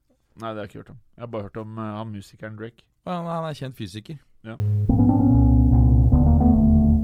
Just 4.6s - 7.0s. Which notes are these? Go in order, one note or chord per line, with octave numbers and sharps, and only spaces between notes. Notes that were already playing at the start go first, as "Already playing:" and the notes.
Already playing: G#2
A#1 G#2 A#3 C4
B3 C#4
C4 D4
B3 C#4
C2 A#2
C2 A#2
E1 D#2 D3 B3
A#3
A3 B3
E1 D#2 D3